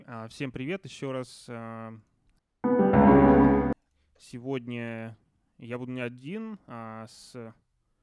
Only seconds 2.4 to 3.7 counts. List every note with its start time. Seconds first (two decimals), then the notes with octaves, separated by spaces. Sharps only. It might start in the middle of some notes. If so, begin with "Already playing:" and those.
2.64 B3
2.79 G3
2.93 C#2
3.07 C#3
3.22 B3
3.37 B3